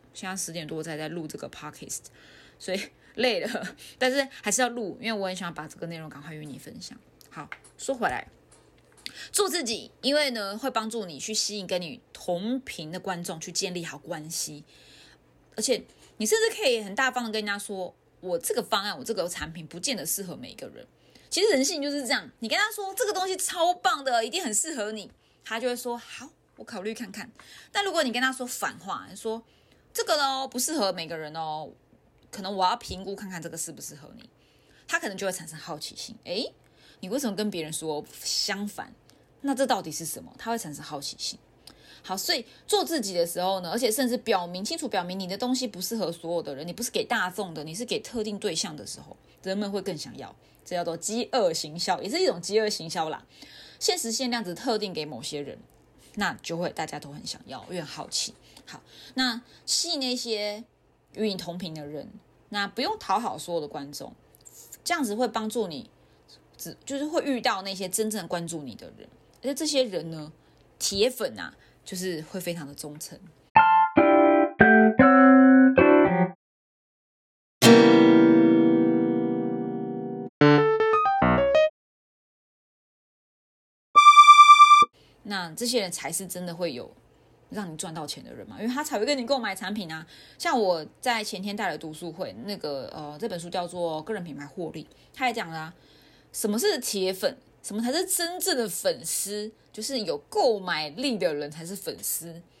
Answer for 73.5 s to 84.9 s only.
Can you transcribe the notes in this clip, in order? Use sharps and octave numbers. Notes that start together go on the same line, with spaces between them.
A5 C6 F6
D4 E4 F4 G4
A3 G4 E5 F#5 G6
C4 C#5 F#5 E6
D4 E4 F#4 C5
F3 F#3 G4
C#3 E3 G3 A#3 B3
D3
A4
A4
D#6
G5
B1
C#5
D#5
D6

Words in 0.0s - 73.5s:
现在十点多才在录这个 podcast，所以。累了， 但是还是要录，因为我很想把这个内容赶快与你分享。好，说回来，做自己，因为呢会帮助你去吸引跟你同频的观众，去建立好关系。而且你甚至可以很大方的跟人家说，我这个方案，我这个产品不见得适合每一个人。其实人性就是这样，你跟他说这个东西超棒的，一定很适合你，他就会说好，我考虑看看。但如果你跟他说反话，说这个呢不适合每个人哦。可能我要评估看看这个适不适合你，他可能就会产生好奇心。诶，你为什么跟别人说相反？那这到底是什么？他会产生好奇心。好，所以做自己的时候呢，而且甚至表明清楚表明你的东西不适合所有的人，你不是给大众的，你是给特定对象的时候，人们会更想要。这叫做饥饿行销，也是一种饥饿行销啦。限时限量只特定给某些人，那就会大家都很想要，因为好奇。好，那吸引那些与你同频的人，那不用讨好所有的观众，这样子会帮助你，只就是会遇到那些真正关注你的人，而且这些人呢，铁粉啊，就是会非常的忠诚，